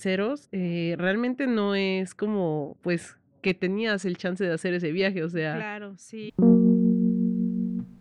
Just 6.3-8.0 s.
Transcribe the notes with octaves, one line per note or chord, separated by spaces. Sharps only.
F#3 A#3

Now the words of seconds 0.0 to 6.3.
ceros, eh, realmente no es como, pues, que tenías el chance de hacer ese viaje, o sea, claro, sí.